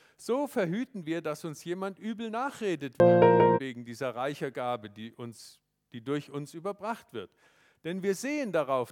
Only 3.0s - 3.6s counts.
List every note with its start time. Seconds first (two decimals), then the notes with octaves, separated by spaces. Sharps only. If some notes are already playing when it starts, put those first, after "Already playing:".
Already playing: A#2 F3 C5
3.22 A#4
3.40 A#4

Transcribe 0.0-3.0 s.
So verhüten wir, dass uns jemand übel nachredet